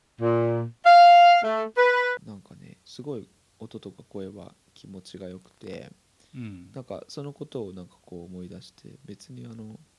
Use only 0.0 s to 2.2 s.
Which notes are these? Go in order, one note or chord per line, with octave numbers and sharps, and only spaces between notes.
A#2
F5
A3
B4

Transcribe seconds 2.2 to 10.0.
なんかねすごい音とか声は気持ちがよくてうん。なんかそのことをなんかこう思い出して別にあの